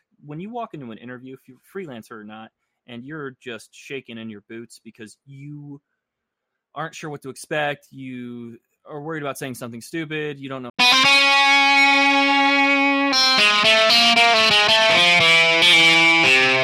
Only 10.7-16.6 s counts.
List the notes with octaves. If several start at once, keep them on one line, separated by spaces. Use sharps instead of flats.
B3
C4
C#4
C4
G#3
A3
A#3
A#3
A3
G#3
A3
E3
F3
E3
F3
E3
C3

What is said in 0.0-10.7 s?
when you walk into an interview if you're a freelancer or not and you're just shaking in your boots because you aren't sure what to expect you are worried about saying something stupid you don't know